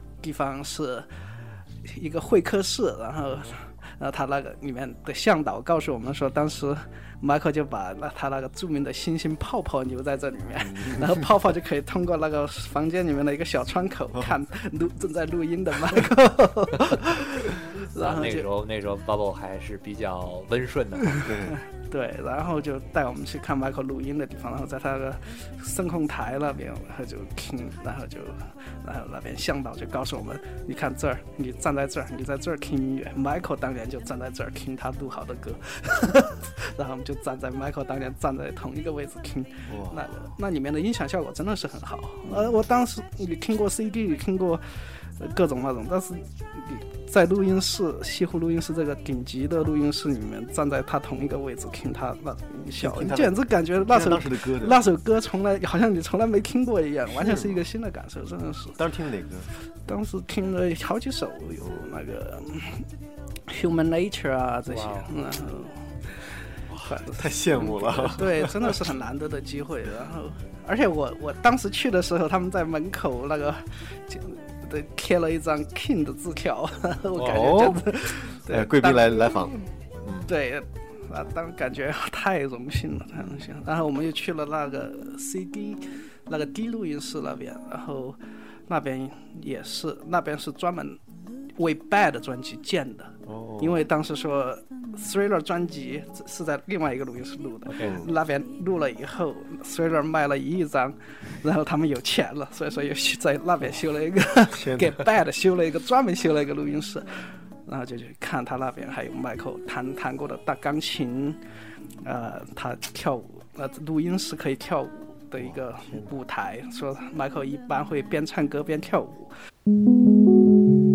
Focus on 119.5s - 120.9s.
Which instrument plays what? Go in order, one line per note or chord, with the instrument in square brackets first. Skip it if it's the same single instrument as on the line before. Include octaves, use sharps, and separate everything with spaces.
[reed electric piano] G#3
B3
G#3
F#4
G#3
C#3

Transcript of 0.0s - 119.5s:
地方是一个会客室，然后。然后他那个里面的向导告诉我们说，当时迈克就把那他那个著名的星星泡泡留在这里面， 然后泡泡就可以通过那个房间里面的一个小窗口看录正在录音的迈克，然啊，后那个时候那时候 Bubble 还是比较温顺的，对，然后就带我们去看 Michael 录音的地方，然后在他的 声控台那边，然后就听，然后就，然后那边向导就告诉我们，你看这儿，你站在这儿，你在这儿听音乐。Michael 当年就站在这儿听他录好的歌，然后我们就站在 Michael 当年站在同一个位置听，那那里面的音响效果真的是很好。呃，我当时你听过 CD，你听过呃 各种那种，但是你在录音室西湖录音室这个顶级的录音室里面，站在他同一个位置听他那音效，你简直感觉那首那首歌从来好像你从来没听过一样，完全是一个新的感受，真的是。当时听的哪歌？当时听了好几首，有那个嗯 Human Nature 啊这些然 后反正太羡慕了。对，真的是很难得的机会。然后，而且我我当时去的时候，他们在门口那个就 对贴了一张 King 的字条，我感觉真的、对，贵宾来来访，对，啊当感觉太荣幸了，太荣幸了。然后我们又去了那个 CD 那个 D 录音室那边，然后 那边也是，那边是专门 为 Bad 专辑建的。哦，因为当时说 Thriller 专辑是在另外一个录音室录的 那边录了以后，Thriller 卖了一亿张，然后他们有钱了，所以说又去在那边修了一个 给 Bad 修了一个专门修了一个录音室，然后就去看他那边还有 Michael 弹弹过的大钢琴，呃，他跳舞，呃，录音室可以跳舞。的一个 舞台，说 Michael 一般会边唱歌边跳舞，